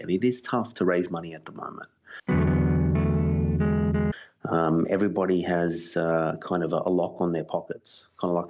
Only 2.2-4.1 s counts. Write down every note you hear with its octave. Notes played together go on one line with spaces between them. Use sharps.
E2 D3 F#3 B3
A3
B3
A3
G#3
G#3